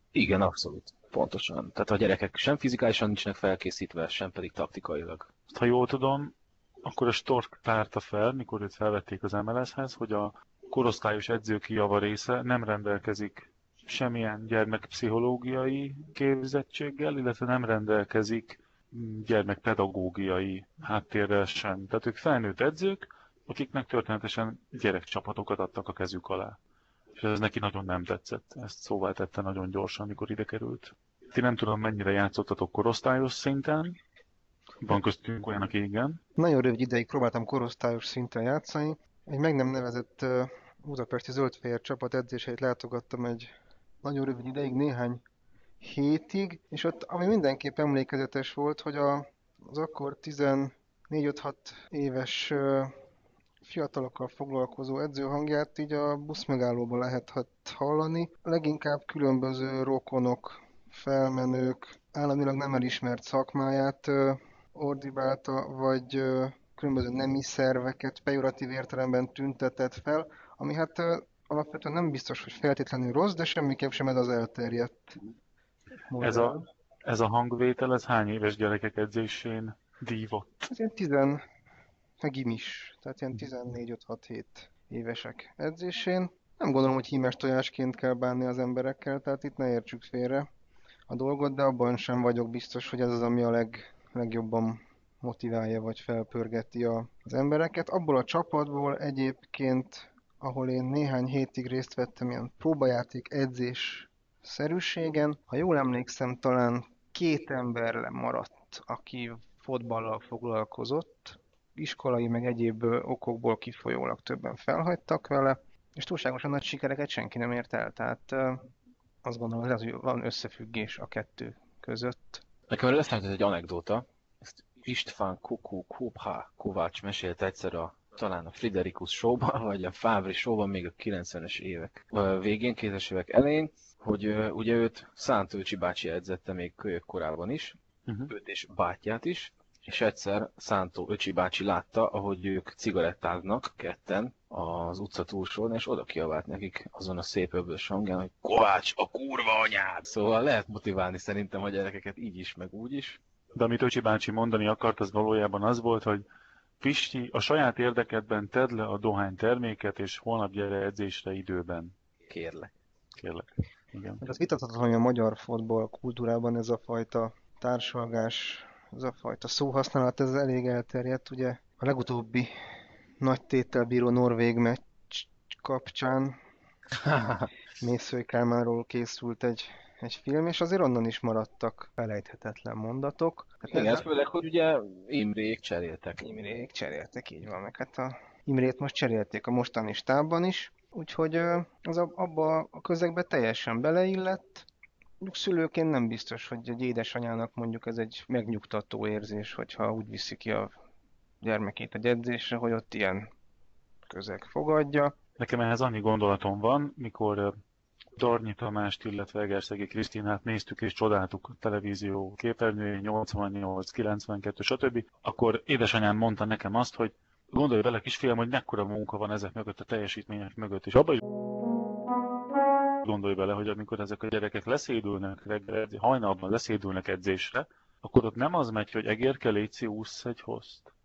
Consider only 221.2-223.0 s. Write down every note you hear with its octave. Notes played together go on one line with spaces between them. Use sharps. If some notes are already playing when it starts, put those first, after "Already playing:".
Already playing: B2 G#3
A#3
B3
C#4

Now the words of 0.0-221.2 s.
Igen, abszolút. Pontosan. Tehát a gyerekek sem fizikálisan nincsenek felkészítve, sem pedig taktikailag. Ha jól tudom, akkor a Stork tárta fel, mikor őt felvették az MLS-hez, hogy a korosztályos edzők java része nem rendelkezik semmilyen gyermekpszichológiai képzettséggel, illetve nem rendelkezik gyermekpedagógiai háttérrel sem. Tehát ők felnőtt edzők, akiknek történetesen gyerekcsapatokat adtak a kezük alá. És ez neki nagyon nem tetszett. Ezt szóvá tette nagyon gyorsan, amikor ide került. Ti nem tudom, mennyire játszottatok korosztályos szinten. Van köztünk olyan, aki igen. Nagyon rövid ideig próbáltam korosztályos szinten játszani. Egy meg nem nevezett Budapesti Zöldfehér csapat edzéseit látogattam egy nagyon rövid ideig, néhány hétig, és ott ami mindenképp emlékezetes volt, hogy a, az akkor 14-5-6 éves fiatalokkal foglalkozó edző hangját így a buszmegállóban lehetett hallani. Leginkább különböző rokonok, felmenők, államilag nem elismert szakmáját ordibálta, vagy különböző nemi szerveket pejoratív értelemben tüntetett fel, ami hát alapvetően nem biztos, hogy feltétlenül rossz, de semmiképp sem ez az elterjedt Ez a, ez a hangvétel, ez hány éves gyerekek edzésén dívott? Ez ilyen tizen, meg is, tehát ilyen 14-5-6-7 évesek edzésén. Nem gondolom, hogy hímes tojásként kell bánni az emberekkel, tehát itt ne értsük félre a dolgot, de abban sem vagyok biztos, hogy ez az, ami a leg, legjobban motiválja vagy felpörgeti a, az embereket. Abból a csapatból egyébként, ahol én néhány hétig részt vettem ilyen próbajáték edzés szerűségen. Ha jól emlékszem, talán két ember maradt, aki fotballal foglalkozott, iskolai meg egyéb okokból kifolyólag többen felhagytak vele, és túlságosan nagy sikereket senki nem ért el, tehát azt gondolom, hogy hogy van összefüggés a kettő között. Nekem eszembe egy anekdóta, István Kuku Kubha Kovács mesélt egyszer a talán a Friderikus showban, vagy a Fávri showban még a 90-es évek végén, 2000-es évek elején, hogy ugye őt Szántőcsi bácsi edzette még kölyök korában is, uh-huh. őt és bátyját is, és egyszer Szántó öcsi bácsi látta, ahogy ők cigarettáznak ketten az utca túlsón, és oda kiabált nekik azon a szép öblös hangján, hogy Kovács, a kurva anyád! Szóval lehet motiválni szerintem a gyerekeket így is, meg úgy is. De amit Öcsi bácsi mondani akart, az valójában az volt, hogy Pisti, a saját érdekedben tedd le a dohány terméket, és holnap gyere edzésre időben. Kérlek. Kérlek. Igen. Hát az vitathatatlan, hogy a magyar fotball kultúrában ez a fajta társalgás, ez a fajta szóhasználat, ez elég elterjedt. Ugye a legutóbbi nagy tétel bíró norvég meccs kapcsán Mészői Kálmáról készült egy egy film, és azért onnan is maradtak felejthetetlen mondatok. Hát Igen, ez főleg, hogy ugye Imrék cseréltek. Imrék cseréltek, így van, meg hát a Imrét most cserélték a mostani stábban is, úgyhogy az abba a közegbe teljesen beleillett. Szülőként nem biztos, hogy egy édesanyának mondjuk ez egy megnyugtató érzés, hogyha úgy viszi ki a gyermekét a edzésre, hogy ott ilyen közeg fogadja. Nekem ehhez annyi gondolatom van, mikor Darnyi Tamást, illetve Egerszegi Krisztinát néztük és csodáltuk televízió képernyőjén, 88, 92, stb. Akkor édesanyám mondta nekem azt, hogy gondolj bele kisfiam, hogy mekkora munka van ezek mögött, a teljesítmények mögött, és abba is